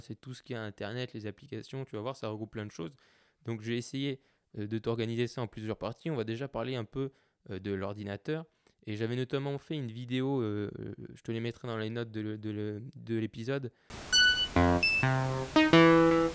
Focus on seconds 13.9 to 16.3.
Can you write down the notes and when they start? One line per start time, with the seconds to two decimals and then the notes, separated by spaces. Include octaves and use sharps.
14.13 F#6
14.56 F2
14.83 E7
15.03 C3
15.56 D#4
15.73 E3
16.11 E3